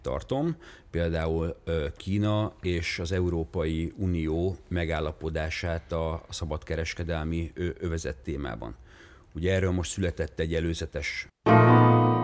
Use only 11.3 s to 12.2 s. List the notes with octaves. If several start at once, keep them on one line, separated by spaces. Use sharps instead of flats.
A#2 F3 A3 D#4
B3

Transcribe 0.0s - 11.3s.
tartom, például Kína és az Európai Unió megállapodását a szabadkereskedelmi övezet témában. Ugye erről most született egy előzetes